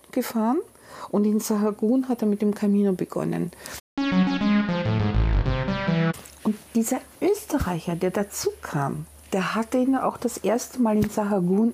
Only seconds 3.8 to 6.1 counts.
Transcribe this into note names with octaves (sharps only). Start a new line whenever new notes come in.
C#4
F#3
C#4
G#3
F3
A2
G#2
A1
G1
C3
G3
E3